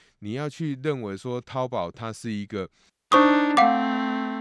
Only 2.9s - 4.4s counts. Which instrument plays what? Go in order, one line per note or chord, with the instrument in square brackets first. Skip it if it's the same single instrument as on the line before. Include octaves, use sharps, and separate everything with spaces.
[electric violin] D4 D#4 [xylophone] C5 C#6 D#6
[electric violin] A3 C4 [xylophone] F5 F#5 D6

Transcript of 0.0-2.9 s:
你要去认为说淘宝它是一个